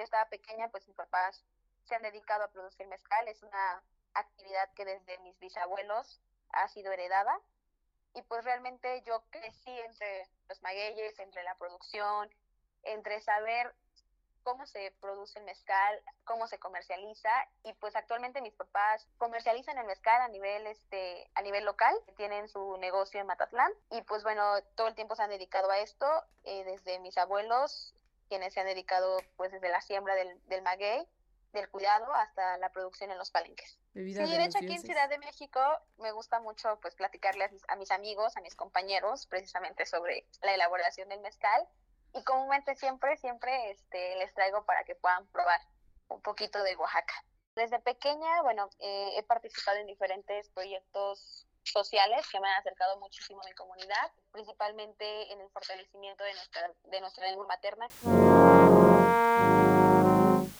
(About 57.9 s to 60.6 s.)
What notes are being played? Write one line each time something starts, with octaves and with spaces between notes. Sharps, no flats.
F#1 F#2 F3 G#3 A#3
A#3
G#1 G#2 F#3
C4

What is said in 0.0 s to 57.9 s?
yo estaba pequeña, pues mis papás se han dedicado a producir mezcal. Es una actividad que desde mis bisabuelos ha sido heredada. Y pues realmente yo crecí entre los magueyes, entre la producción, entre saber cómo se produce el mezcal, cómo se comercializa y pues actualmente mis papás comercializan el mezcal a nivel este a nivel local, tienen su negocio en Matatlán y pues bueno, todo el tiempo se han dedicado a esto, eh, desde mis abuelos quienes se han dedicado pues desde la siembra del, del maguey, del cuidado hasta la producción en los palenques. sí, de, hecho aquí en Ciudad de México me gusta mucho pues platicarle a mis, amigos, a mis compañeros, precisamente sobre la elaboración del mezcal y comúnmente siempre, siempre este, les traigo para que puedan probar un poquito de Oaxaca. Desde pequeña, bueno, eh, he participado en diferentes proyectos sociales que me han acercado muchísimo a mi comunidad, principalmente en el fortalecimiento de nuestra, de nuestra lengua materna,